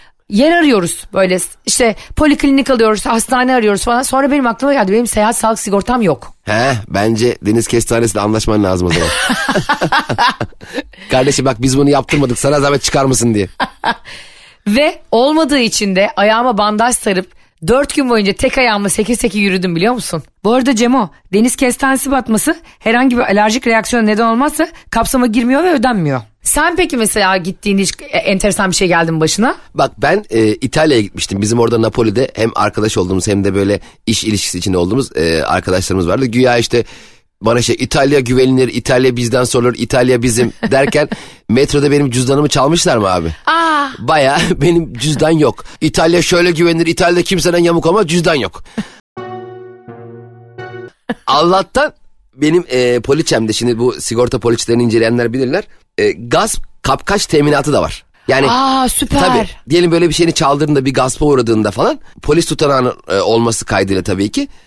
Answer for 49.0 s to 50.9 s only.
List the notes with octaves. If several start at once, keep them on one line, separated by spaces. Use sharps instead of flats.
A#2 F#4 F#5
A#2
A#2 F#4 F#5